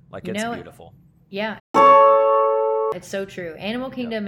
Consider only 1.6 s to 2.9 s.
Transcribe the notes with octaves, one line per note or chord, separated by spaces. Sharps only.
A4 C#5 A5